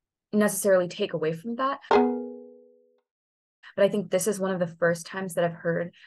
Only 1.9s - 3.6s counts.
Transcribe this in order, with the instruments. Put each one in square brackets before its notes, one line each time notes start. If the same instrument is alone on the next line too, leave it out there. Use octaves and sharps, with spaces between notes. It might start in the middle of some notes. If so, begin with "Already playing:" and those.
[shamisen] B3 G#4 A#4